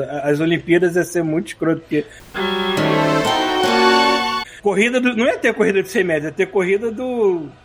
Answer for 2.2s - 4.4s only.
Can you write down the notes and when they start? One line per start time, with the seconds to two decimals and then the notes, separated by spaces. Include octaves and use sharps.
2.34 F#3 G3
2.77 D#3 A3 C#4 A4 C5 D5
3.25 B3 D#4 E4 F#4 G5
3.63 A#3 C#4 F4 D5 A5 C#6 F#6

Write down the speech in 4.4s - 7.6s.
corrida do, não ia ter corrida de 100 metros, ia ter corrida do